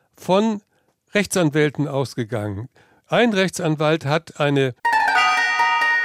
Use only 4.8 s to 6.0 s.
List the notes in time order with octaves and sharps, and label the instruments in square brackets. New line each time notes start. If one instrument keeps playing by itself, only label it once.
[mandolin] A#5
A5
G#5
G5
[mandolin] F#5 [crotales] D#6 F#6 B6 D7 F7
[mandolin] A#5
A#5
A#5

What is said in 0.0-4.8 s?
von Rechtsanwälten ausgegangen. Ein Rechtsanwalt hat eine